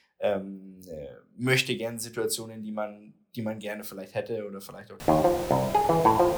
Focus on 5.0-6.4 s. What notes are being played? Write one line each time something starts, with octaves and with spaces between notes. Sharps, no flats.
D#2
F3
C2
G#4
E3
A2
F3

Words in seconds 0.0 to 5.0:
ähm, äh, möchte gerne Situationen, die man, die man gerne vielleicht hätte oder vielleicht auch